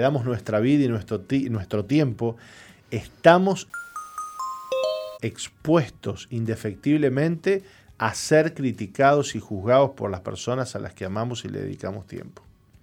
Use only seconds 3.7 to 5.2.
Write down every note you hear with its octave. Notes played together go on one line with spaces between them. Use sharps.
F6
D#6
D#6
C6
C5
D#5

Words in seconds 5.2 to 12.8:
expuestos indefectiblemente a ser criticados y juzgados por las personas a las que amamos y le dedicamos tiempo.